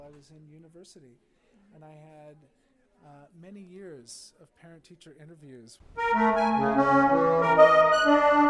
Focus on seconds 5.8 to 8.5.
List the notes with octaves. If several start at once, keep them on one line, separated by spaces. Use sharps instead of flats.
A#4
A3
G#5
C#3
C#4
E3
A#4
D#5
F#6
D4